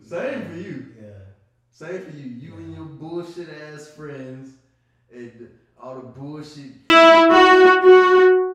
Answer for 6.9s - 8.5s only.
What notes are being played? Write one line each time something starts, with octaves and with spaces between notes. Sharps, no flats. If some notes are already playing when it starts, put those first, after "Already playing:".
Already playing: E4
F#4
F#4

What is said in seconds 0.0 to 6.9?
Same for you. Yeah. Same for you. You and your bullshit ass friends and all the bullshit.